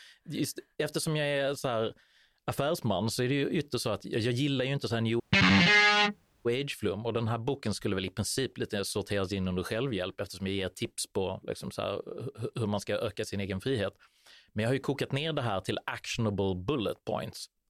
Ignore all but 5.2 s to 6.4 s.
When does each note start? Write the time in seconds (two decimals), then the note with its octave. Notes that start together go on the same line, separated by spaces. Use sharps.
5.33 G3
5.42 F#2
5.50 G2
5.58 F3
5.66 G#3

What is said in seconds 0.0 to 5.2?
just eftersom jag är så här affärsman så är det ju ytterst så att jag, gillar ju inte så här new